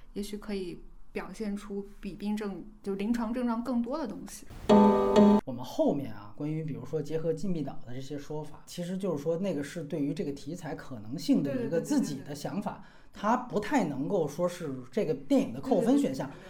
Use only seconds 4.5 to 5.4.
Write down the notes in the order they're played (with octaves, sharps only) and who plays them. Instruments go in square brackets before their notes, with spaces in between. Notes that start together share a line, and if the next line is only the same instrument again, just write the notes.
[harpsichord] G#3 [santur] B3 D4 G4
[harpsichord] G#3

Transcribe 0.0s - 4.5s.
也许可以。表现出比病症就临床症状更多的东西。